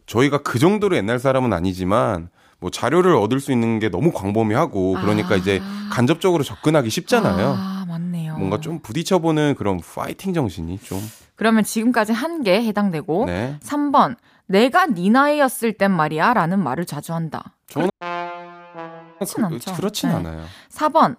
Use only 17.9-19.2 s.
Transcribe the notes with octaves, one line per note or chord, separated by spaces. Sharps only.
F3
E3